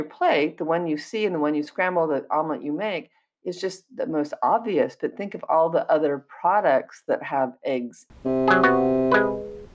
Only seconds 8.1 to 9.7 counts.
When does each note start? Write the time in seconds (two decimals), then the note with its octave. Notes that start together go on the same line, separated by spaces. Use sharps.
8.26 C3
8.48 F#3 G#4
8.64 B3 F#4
9.12 G#3 B4